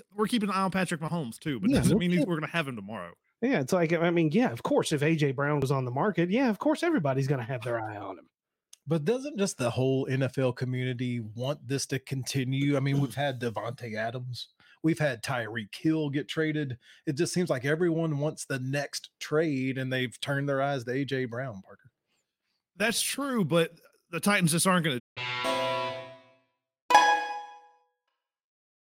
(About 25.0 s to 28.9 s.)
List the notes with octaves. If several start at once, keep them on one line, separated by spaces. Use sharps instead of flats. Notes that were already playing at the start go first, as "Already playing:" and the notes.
B2
C4 E4 C#5
B4 G#5